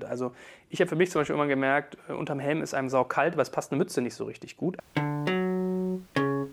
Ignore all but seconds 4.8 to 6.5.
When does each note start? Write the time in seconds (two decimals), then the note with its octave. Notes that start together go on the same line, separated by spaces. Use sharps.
4.97 D3
5.27 F#3
6.16 C#3